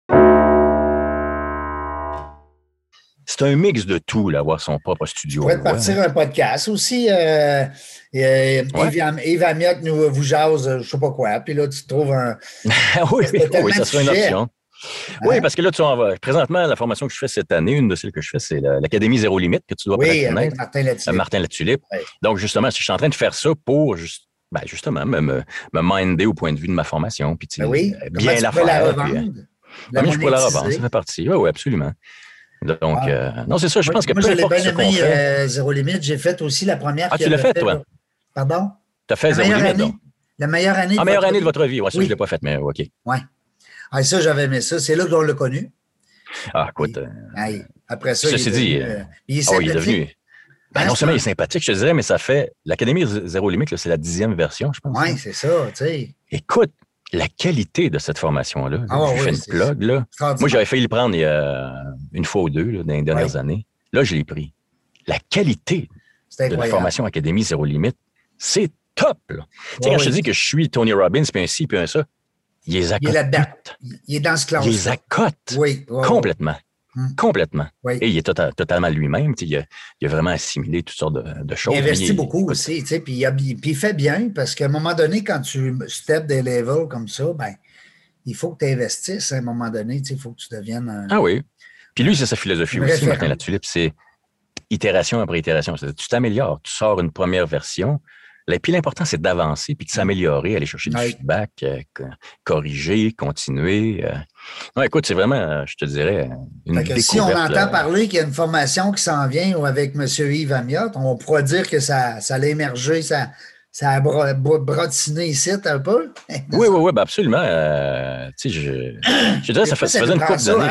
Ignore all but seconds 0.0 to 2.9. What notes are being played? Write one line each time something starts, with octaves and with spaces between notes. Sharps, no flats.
D2 D#4 F#4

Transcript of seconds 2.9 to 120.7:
c'est un mix de tout, là, avoir son propre studio. Pourrait partir un podcast aussi. Euh, euh, Yves, Amiot nous vous jase, je ne sais pas quoi. Puis là, tu trouves un. oui, oui, ça serait une option. Oui, parce que là, tu en présentement, la formation que je fais cette année, une de celles que je fais, c'est l'Académie Zéro Limite que tu dois oui, avec Martin Latulippe. Euh, Martin Latulippe. Donc, justement, je suis en train de faire ça pour ben, justement me, me, minder au point de vue de ma formation. Puis, ben oui, bien la faire. La revendre? Puis, la je pourrais la revendre, ça fait partie. Oui, oui, absolument. Donc, ah. euh, non, c'est ça, je pense que Moi, je l'ai bien aimé euh, Zéro Limite. J'ai fait aussi la première. Ah, tu l'as fait, toi? Pardon? Tu as fait Zéro Limite, donc? La meilleure année. La meilleure année de votre vie, oui, ça, je ne l'ai pas faite, mais OK. Oui. Ah, ça, j'avais aimé ça. C'est là qu'on l'a connu. Ah, écoute. Euh, après ça, il est, dit, devenu, euh, il est, oh, il est devenu. Ben, non seulement il est sympathique, je te dirais, mais ça fait. L'Académie Zéro Limite, c'est la dixième version, je pense. Oui, c'est ça, tu sais. Écoute, la qualité de cette formation-là, ah, j'ai fait une plug, là. Moi, j'avais failli le prendre il y a une fois ou deux là, dans les dernières années. Là, je l'ai pris. La qualité de la formation Académie Zéro Limite, c'est top. Là. Tu sais, quand je te dis que je suis Tony Robbins, puis un ci, puis un ça, il est à Il est. Il est dans ce classe. Il est à cote. Oui. Complètement. Hum. Complètement. Oui. Et il est tota- totalement lui-même. Il a, il a vraiment assimilé toutes sortes de, de choses. Il investit Il- beaucoup aussi, puis il, puis il fait bien parce qu'à un moment donné, quand tu steps des levels comme ça, ben, il faut que tu investisses à un moment donné, il faut que tu deviennes un. Ah oui. Puis lui, c'est sa philosophie aussi, référence. Martin Latulippe, c'est itération après itération. C'est-à-dire, tu t'améliores, tu sors une première version. Là, puis l'important, c'est d'avancer puis de s'améliorer, aller chercher du feedback, euh, co- corriger, continuer. euh. Non, écoute, c'est vraiment, euh, je te dirais, une Fait que découverte. si on entend là. parler qu'il y a une formation qui s'en vient ou avec M. Yves Amiot, on pourra dire que ça, ça a émergé, ça, ça a bro- bro- brotiné ici un peu. Oui, oui, oui, ben absolument. euh, tu sais, je, je dirais, ça, fois, fait- ça faisait une ça, d'années.